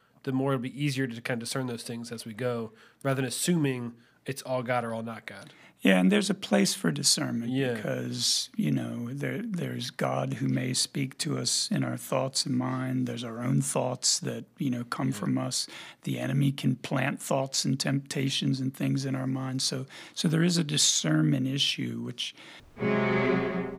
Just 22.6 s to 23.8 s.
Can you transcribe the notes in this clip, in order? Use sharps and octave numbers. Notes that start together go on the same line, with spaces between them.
C3 F#3 G#3